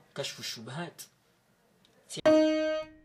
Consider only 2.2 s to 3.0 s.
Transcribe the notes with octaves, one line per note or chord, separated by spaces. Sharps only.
D#4